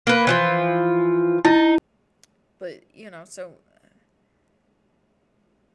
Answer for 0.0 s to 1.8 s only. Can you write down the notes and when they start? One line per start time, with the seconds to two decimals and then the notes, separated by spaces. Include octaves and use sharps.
0.07 A#3 B4
0.27 E3 F3 F4
1.45 D#4 E4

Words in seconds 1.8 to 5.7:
but, you know, so.